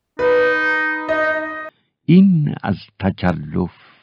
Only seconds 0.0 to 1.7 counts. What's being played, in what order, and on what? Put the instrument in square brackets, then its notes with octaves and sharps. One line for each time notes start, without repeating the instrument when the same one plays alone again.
[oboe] D#4 [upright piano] B4
[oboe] D#4 [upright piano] D#5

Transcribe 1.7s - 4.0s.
این از تکلف